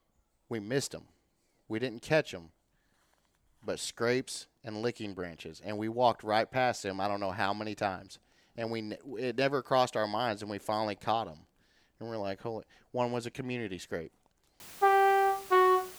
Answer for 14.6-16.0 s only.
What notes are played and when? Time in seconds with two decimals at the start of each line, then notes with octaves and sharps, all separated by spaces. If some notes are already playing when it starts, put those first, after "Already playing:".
14.83 G4
15.51 F#4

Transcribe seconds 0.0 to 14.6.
we missed them, we didn't catch them, but scrapes and licking branches, and we walked right past them. I don't know how many times, and we it never crossed our minds, and we finally caught them, and we're like, holy! One was a community scrape.